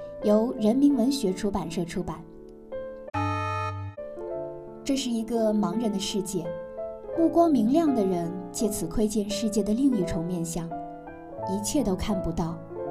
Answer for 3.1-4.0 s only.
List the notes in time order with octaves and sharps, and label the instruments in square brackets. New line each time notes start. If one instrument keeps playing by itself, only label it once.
[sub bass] G2 [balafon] D4 G#5 [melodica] A4 D#5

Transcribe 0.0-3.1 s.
由人民文学出版社出版。